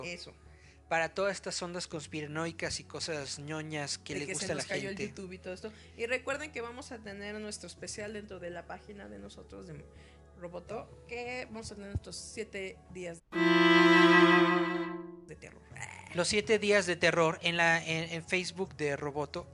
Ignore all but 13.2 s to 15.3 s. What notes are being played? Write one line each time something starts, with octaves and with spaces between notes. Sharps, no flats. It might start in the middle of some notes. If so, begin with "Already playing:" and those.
F3 E4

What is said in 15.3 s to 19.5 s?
de terror. Los siete días de terror en la en, en Facebook de Roboto.